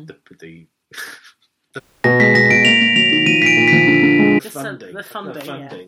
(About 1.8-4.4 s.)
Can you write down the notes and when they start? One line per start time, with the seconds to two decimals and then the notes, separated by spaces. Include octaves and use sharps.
2.04 B2 A#6
2.20 G#3 B6
2.34 B2 A#6
2.50 B2 D7
2.65 A#3 F7
2.81 A#3
2.96 F#3 F7
3.11 D#3
3.26 F3 D#7
3.41 A#2 B6
3.46 D7
3.57 A#2
3.68 F3 B6
3.87 D3
4.03 D3
4.19 G#3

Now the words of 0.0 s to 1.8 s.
the the the,